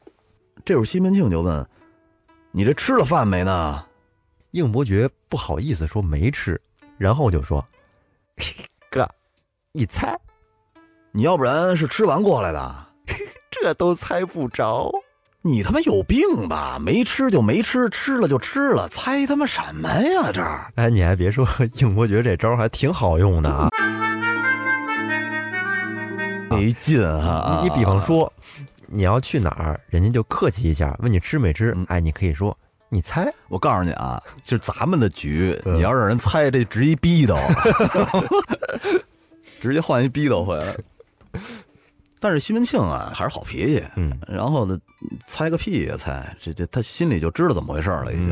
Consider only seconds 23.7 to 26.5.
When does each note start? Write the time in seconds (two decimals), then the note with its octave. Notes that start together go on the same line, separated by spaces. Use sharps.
23.73 A4
23.78 A2 G4
24.00 A4
24.08 A2
24.22 A#4
24.36 D4
24.44 C5
24.65 D4 C5
24.87 A4
24.95 A2
25.09 D#4
25.24 A2
25.31 D#4
25.52 G3 F#4
25.65 G4
25.74 F#4
25.82 A2
25.96 D#4
26.10 G3
26.18 D#4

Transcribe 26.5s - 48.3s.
没劲啊！你你比方说，你要去哪儿，人家就客气一下，问你吃没吃，哎，你可以说你猜。我告诉你啊，就是咱们的局，嗯你要让人猜，这直一逼斗，直接换一逼斗回来。但是西门庆啊，还是好脾气，嗯，然后呢，猜个屁呀猜，这这他心里就知道怎么回事了，已经。